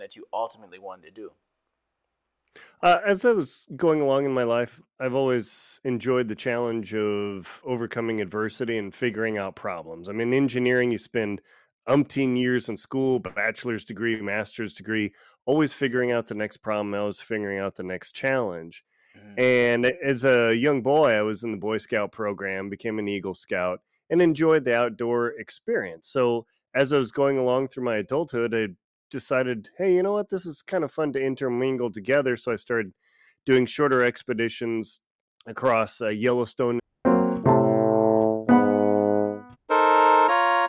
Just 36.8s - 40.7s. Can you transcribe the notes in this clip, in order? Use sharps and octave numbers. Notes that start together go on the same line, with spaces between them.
F#3 A#3 C4
A2 C3 A3 A5
G#2 B3 F#5 B5
D#4 A4 A#4 C5
F4 C#5 A#5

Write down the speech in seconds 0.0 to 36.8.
that you ultimately wanted to do? Uh, as I was going along in my life, I've always enjoyed the challenge of overcoming adversity and figuring out problems. I mean, engineering, you spend umpteen years in school, bachelor's degree, master's degree, always figuring out the next problem, always figuring out the next challenge. Mm-hmm. And as a young boy, I was in the Boy Scout program, became an Eagle Scout, and enjoyed the outdoor experience. So as I was going along through my adulthood, I decided, hey, you know what, this is kind of fun to intermingle together. So I started doing shorter expeditions across uh, Yellowstone